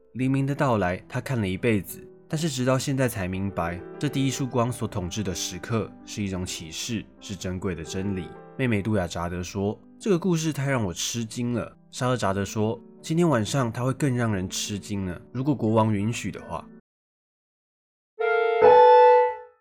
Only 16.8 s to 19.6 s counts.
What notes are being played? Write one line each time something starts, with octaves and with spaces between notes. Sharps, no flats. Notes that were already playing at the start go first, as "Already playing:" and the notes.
A4 A#4 F5
A4 B4 G#5 A5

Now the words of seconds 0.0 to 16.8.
黎明的到来，他看了一辈子，但是直到现在才明白，这第一束光所统治的时刻是一种启示，是珍贵的真理。妹妹杜亚扎德说。这个故事太让我吃惊了，沙赫扎德说：“今天晚上他会更让人吃惊呢。如果国王允许的话。”